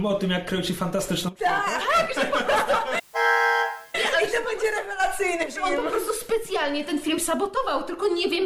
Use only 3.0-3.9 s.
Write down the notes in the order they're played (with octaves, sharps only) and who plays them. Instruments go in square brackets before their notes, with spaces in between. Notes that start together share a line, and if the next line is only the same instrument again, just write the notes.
[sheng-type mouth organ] A#4 E5 G5 G#5 C6 G6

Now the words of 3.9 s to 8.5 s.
I to będzie rewelacyjny Że on po prostu specjalnie ten film sabotował, tylko nie wiem